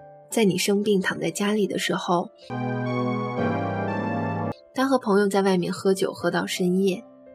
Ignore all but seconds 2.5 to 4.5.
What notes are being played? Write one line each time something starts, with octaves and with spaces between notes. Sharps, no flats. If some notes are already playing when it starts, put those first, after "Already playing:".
Already playing: B2 G#3 B3 G5
C#6
G#2 E3 G3 A#3 C#4 G5
A5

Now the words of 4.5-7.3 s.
他和朋友在外面喝酒喝到深夜，